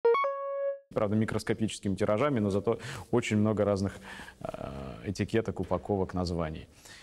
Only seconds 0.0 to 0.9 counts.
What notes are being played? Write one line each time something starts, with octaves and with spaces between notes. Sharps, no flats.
A#4
C#6
C#5